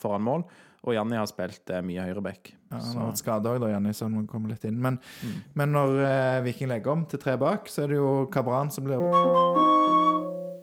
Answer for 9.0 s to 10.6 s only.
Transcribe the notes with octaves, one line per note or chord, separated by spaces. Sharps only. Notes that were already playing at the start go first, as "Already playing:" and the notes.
Already playing: F3
C#6
C4
C6
D#4 C#6
F3
C#5